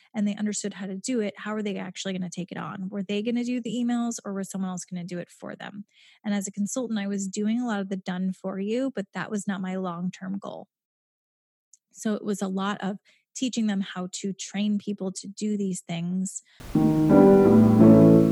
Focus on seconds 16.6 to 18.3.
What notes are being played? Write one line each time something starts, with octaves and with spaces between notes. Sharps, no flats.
D#3
G3 B3 D4
A2
E3 A3 C#4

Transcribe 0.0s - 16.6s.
and they understood how to do it, how are they actually going to take it on? Were they going to do the emails or was someone else going to do it for them? And as a consultant, I was doing a lot of the done for you, but that was not my long term goal. So it was a lot of teaching them how to train people to do these things,